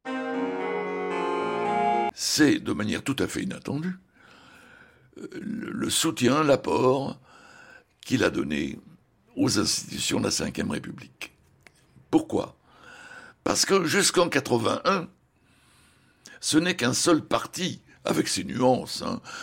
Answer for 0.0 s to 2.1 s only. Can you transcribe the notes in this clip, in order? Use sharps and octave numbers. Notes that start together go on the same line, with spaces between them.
D#3 C4
F#2 F#4
F#3 G#4
F#2
F3
A#2
G#3 F5
A#2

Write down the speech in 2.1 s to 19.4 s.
C'est, de manière tout à fait inattendue, le soutien, l'apport qu'il a donné aux institutions de la Ve République. Pourquoi? Parce que jusqu'en 81, ce n'est qu'un seul parti, avec ses nuances, hein,